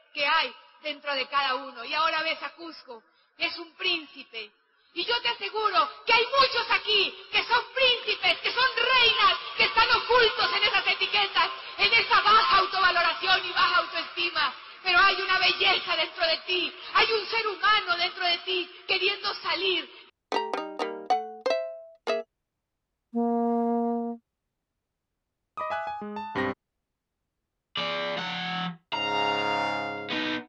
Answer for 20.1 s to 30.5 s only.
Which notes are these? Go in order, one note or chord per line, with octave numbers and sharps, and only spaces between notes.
A3 G4 A#5
G3 D#4
G3 A#3 D#4
A3 F#5
C5 E5
A#3 G#4 E5
A#3
D#5 B5 D6 D#6
E5 G#5 F#6
G#5
G#3
A5
B1 G2 G3 C4 A#6
G#4 D5
F3 F#5
G#2 C#3 F5 A#5
B3 D#4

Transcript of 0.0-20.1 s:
que hay dentro de cada uno. Y ahora ves a Cusco, es un príncipe. Y yo te aseguro que hay muchos aquí que son príncipes, que son reinas, que están ocultos en esas etiquetas, en esa baja autovaloración y baja autoestima. pero hay una belleza dentro de ti, hay un ser humano dentro de ti queriendo salir,